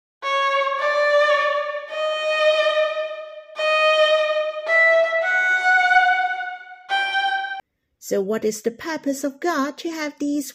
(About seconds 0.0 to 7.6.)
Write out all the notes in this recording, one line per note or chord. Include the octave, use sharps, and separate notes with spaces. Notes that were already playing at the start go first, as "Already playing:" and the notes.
C#5
D5
D#5
D#5
E5
F#5
G5